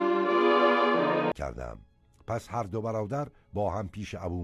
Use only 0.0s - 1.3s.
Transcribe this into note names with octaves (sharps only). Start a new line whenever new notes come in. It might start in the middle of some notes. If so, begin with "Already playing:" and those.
Already playing: G3 D4 F4
B3 F4 G#4 D5
D3 F3 B3 D#4